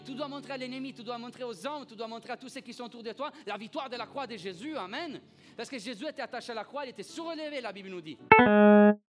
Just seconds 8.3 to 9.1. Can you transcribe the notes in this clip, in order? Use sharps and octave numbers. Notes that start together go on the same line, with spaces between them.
A4
B3
G#3